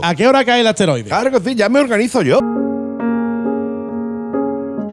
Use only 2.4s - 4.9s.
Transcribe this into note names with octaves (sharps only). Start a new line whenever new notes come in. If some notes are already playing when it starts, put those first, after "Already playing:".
Already playing: A#3 G#4
C#4 G#4
A#3
C#4 G#4
A#3
C#4 G#4
G#3